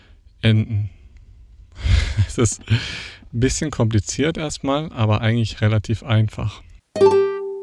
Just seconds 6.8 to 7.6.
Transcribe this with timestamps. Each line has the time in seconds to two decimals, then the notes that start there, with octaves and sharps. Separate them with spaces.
6.96 D#5
7.01 G4
7.06 A5
7.11 G4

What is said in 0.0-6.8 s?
enden. Es ist ein bisschen kompliziert erstmal, aber eigentlich relativ einfach.